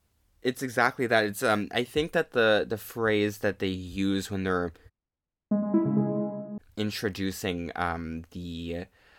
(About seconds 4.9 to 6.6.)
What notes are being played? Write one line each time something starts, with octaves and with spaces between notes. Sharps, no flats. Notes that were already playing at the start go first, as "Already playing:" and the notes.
G#3
G#3
E4
C#3
G#3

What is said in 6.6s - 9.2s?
introducing um the